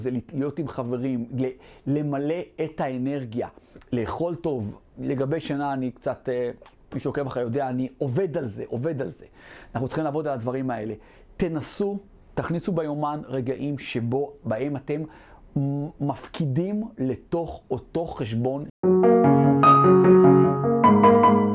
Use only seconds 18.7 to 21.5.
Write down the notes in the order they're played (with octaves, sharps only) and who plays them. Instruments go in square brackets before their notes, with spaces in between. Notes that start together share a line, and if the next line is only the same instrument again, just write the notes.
[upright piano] F#3
A#3
C#3
C#3
C#3 D#6
F#3
F#3
C#3
C#3
A#3
G#2 B5
A#3 B5
G#2 B5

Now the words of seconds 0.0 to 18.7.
הזה, להיות עם חברים, למלא את האנרגיה, לאכול טוב. לגבי שינה אני קצת... אה, מי שעוקב אחרי יודע, אני עובד על זה, עובד על זה. אנחנו צריכים לעבוד על הדברים האלה. תנסו, תכניסו ביומן רגעים שבו, בהם אתם מפקידים לתוך אותו חשבון